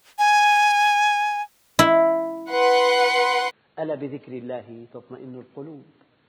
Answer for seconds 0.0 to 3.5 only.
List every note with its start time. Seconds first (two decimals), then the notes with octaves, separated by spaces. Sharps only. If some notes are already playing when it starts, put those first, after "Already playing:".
0.19 G#5
1.79 E4
2.51 B4 F#5 C6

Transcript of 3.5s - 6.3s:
ألا بذكر الله تطمئن القلوب.